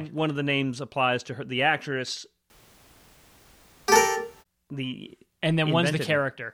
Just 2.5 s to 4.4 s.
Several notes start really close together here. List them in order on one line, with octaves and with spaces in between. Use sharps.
G4 A4 A#4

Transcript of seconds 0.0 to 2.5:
of the one of the names applies to her, the actress.